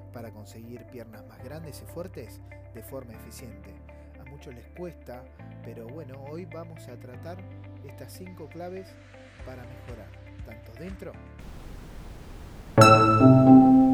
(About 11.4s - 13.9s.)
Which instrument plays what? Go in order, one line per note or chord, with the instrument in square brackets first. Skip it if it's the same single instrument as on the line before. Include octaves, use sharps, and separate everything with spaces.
[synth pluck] A2 E6
[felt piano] C3
C4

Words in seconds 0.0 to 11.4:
para conseguir piernas más grandes y fuertes de forma eficiente. A muchos les cuesta, pero bueno, hoy vamos a tratar estas 5 claves para mejorar, tanto dentro